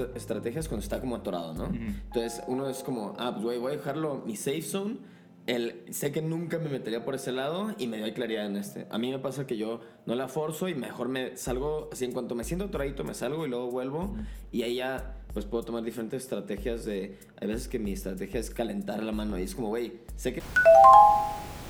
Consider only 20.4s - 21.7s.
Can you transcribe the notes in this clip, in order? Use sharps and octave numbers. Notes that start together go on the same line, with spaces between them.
F#6
E5
G5
C6
G#5